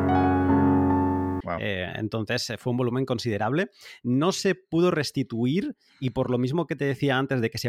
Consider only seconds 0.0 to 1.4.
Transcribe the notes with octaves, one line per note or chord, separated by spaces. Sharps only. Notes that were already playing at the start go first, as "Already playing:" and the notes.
Already playing: F#2 C#3 G#3 E5
F#5
G#5
F#5
F#2 C#3 G#3 A5
A5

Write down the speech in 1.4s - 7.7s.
Eh, entonces, eh, fue un volumen considerable. No se pudo restituir y por lo mismo que te decía antes de que se